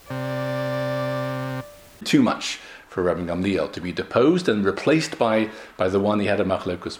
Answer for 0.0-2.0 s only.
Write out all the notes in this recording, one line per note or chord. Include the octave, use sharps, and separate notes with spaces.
C3 D5